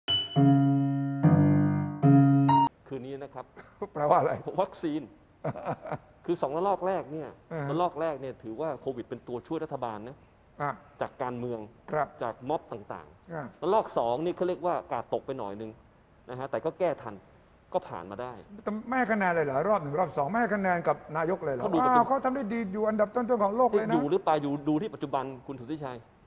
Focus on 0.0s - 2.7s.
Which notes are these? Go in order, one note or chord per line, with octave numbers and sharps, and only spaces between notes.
F#7
C#3
G1
C#3
A#5